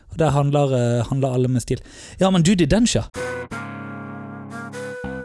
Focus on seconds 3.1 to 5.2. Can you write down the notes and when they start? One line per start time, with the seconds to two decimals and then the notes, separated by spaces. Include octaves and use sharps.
3.16 F2 B2 B4
3.51 G#2 C#3 A#3
4.50 A#3
4.72 B4
5.04 C2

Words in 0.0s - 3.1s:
Der handler, eh, handler alle med stil. Ja, men Judy Dench, ja.